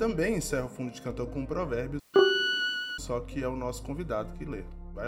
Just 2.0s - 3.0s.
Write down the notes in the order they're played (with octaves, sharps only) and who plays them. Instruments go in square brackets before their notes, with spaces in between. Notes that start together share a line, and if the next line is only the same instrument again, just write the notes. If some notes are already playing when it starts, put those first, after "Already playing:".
[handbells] F#4 G4 [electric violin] F#6